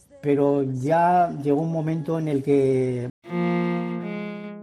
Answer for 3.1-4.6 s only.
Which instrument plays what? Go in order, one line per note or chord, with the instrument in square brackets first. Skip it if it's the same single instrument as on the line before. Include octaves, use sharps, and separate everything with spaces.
[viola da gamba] F3 A#3
G#3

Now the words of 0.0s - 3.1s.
pero ya llegó un momento en el que,